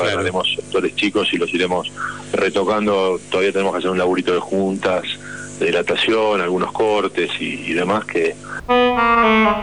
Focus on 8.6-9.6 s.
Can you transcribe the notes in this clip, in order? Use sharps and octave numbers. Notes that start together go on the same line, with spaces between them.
B3
A#3
A#3
A3
G#3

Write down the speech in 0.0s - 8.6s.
Agarraremos sectores chicos y los iremos retocando. Todavía tenemos que hacer un laburito de juntas, de dilatación, algunos cortes y, demás, que,